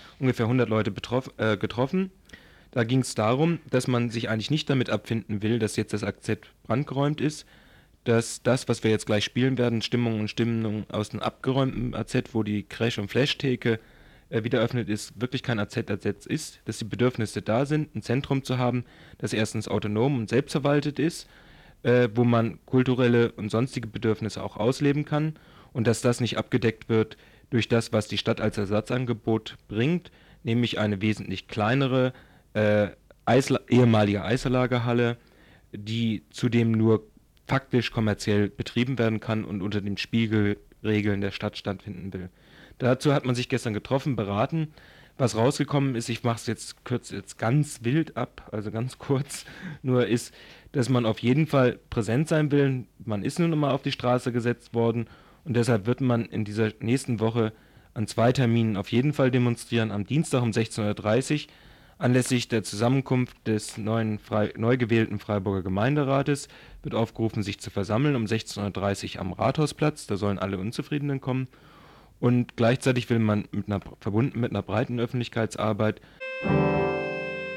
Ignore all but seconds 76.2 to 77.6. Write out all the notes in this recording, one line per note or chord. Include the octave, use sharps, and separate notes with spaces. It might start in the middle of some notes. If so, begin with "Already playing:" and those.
Already playing: C5
E2 D3 G3